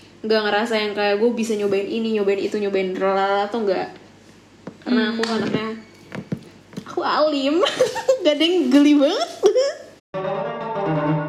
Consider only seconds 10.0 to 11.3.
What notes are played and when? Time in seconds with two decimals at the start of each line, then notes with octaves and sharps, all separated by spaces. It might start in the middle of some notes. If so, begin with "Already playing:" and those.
10.14 F#3
10.24 G3
10.34 A3
10.45 A#3
10.60 A3
10.75 G3
10.86 D#3
10.95 D3
11.06 D#3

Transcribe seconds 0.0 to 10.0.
nggak ngerasa yang kayak gue bisa nyobain ini nyobain itu nyobain lalala tuh nggak. Karena aku anaknya aku alim. Gak ada yang geli banget